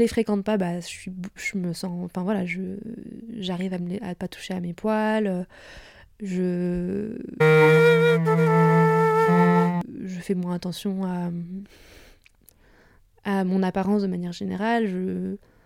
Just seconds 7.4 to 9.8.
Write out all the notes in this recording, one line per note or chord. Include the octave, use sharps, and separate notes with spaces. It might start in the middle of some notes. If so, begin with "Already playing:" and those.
Already playing: D#3 A#4
E3
A4
A#4
A4
F3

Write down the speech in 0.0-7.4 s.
les fréquente pas, bah, je, je me sens. Enfin voilà, je, j'arrive à, à pas toucher à mes poils. Je,